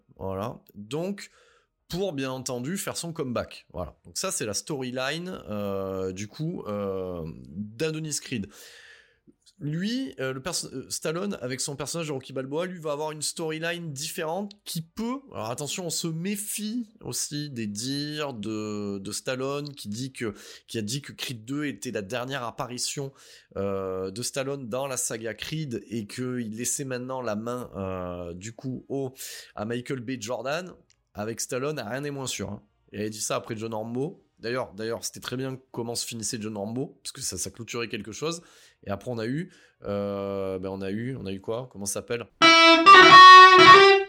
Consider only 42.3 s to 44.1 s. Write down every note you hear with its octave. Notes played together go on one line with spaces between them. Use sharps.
E4
G4
F#4
E4
F#4
E4
F#4
G4